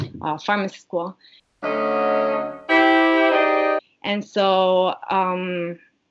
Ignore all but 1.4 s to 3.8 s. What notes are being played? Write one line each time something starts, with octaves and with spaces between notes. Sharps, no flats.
D2 D3 F#3 C#4 D#5
E4 G4 C5
D#4 G4 G#4 C5 D5 D#5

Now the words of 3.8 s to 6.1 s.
And so, um,